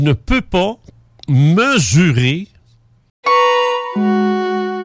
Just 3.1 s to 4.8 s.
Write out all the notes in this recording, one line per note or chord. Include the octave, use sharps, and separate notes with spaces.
B4 A#5 B5 C#6
G#3 F#4